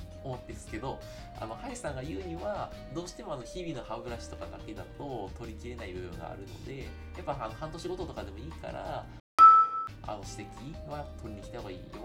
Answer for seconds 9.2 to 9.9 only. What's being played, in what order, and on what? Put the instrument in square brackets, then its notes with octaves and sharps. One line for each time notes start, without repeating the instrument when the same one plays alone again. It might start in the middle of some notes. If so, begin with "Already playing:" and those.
[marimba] E6